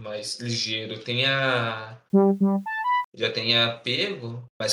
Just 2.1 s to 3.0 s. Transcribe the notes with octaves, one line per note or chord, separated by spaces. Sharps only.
G3
G3
A5
B5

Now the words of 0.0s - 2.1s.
mais ligeiro, tenha